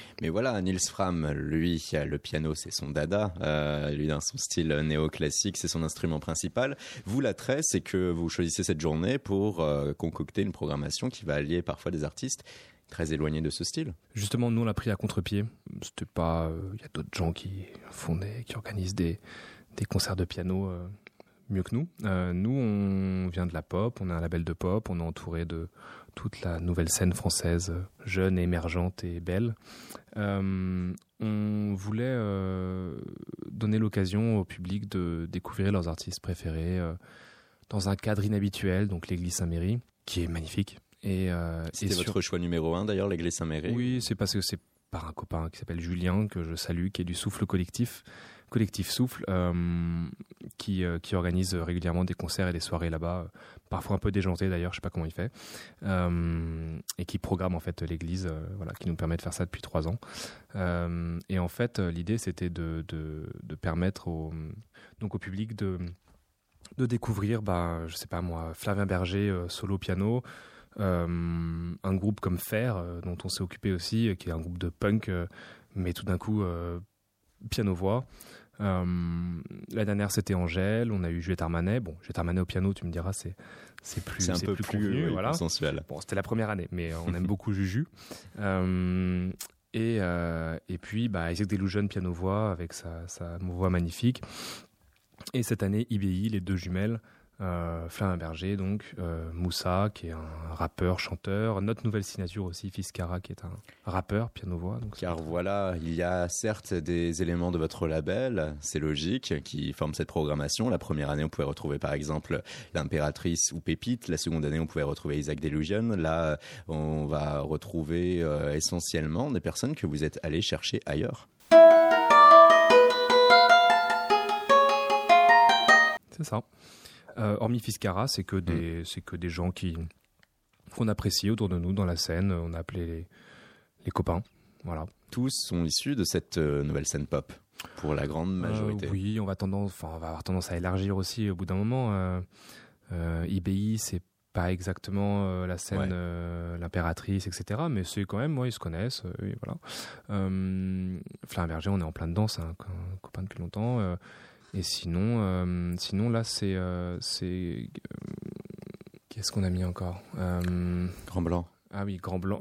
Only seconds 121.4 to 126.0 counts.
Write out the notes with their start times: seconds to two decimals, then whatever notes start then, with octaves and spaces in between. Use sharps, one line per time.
121.51 E4
121.71 F#5
121.91 A#4
122.10 D5
122.31 E4
122.50 D#5
122.70 B4
122.90 B4
123.10 B4
123.30 F5
123.49 F5
123.70 A5
123.90 A5
124.10 G#4
124.29 G#4
124.49 C#5
124.69 G#4
124.90 G#4
125.09 F4
125.29 A#5
125.49 G5
125.68 D#5